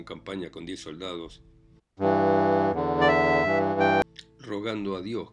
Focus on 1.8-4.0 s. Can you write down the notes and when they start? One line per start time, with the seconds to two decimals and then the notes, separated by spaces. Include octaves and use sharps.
2.00 G2 E3
2.72 E2 D3
3.01 D5
3.08 E5
3.44 G2 E3
3.80 G5